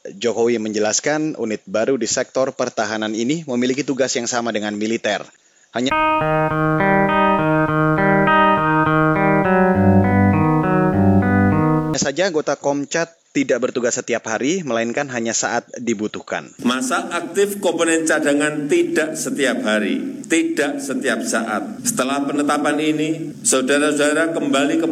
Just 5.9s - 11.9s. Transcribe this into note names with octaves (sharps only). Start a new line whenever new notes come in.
D#4
D#3
D#3
G3
D#4
D#3
D#3
G3
D#4
D#3
D#3
G3
F#3
G2
B3
D#3
F#3
G2
B3
D#3